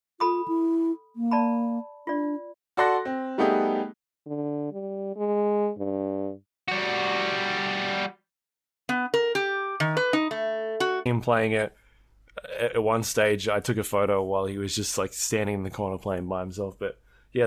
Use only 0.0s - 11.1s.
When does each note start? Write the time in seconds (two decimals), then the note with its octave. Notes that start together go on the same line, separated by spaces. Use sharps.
0.20 F4 A4 B5 D#6
0.48 E4
1.16 A#3
1.31 D5 A5 B5
2.07 D4 F4 D5
2.77 F#4 A4 D5 C6 F#6 A#6
3.05 C4
3.38 G3 A3 B3 D#4 G4 G#4
4.26 D3
4.72 G3
5.16 G#3
5.78 G2
6.68 G3 F#4
8.89 B3
9.14 A#4
9.35 G4
9.80 D#3
9.97 B4
10.13 D#4
10.31 A3
10.80 F#4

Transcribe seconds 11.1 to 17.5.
him playing it at at one stage. I took a photo while he was just like standing in the corner playing by himself. But yeah,